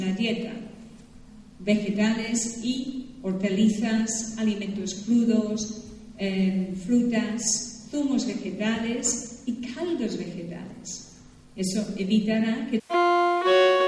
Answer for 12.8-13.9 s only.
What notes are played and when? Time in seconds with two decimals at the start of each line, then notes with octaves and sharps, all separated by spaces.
12.90 F4
13.43 F#4 C#5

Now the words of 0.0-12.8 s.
la dieta. vegetales y hortalizas, alimentos crudos, eh, frutas, zumos vegetales y caldos vegetales. Eso evitará que